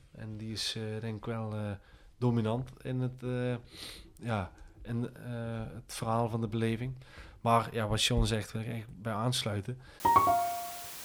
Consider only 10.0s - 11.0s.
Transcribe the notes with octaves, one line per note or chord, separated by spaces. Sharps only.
A#5
C#6
F5